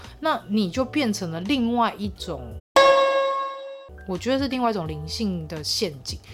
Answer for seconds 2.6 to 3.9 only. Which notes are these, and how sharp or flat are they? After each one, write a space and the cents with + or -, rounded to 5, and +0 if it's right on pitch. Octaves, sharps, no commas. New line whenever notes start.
C#5 -30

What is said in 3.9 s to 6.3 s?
我觉得是另外一种灵性的陷阱，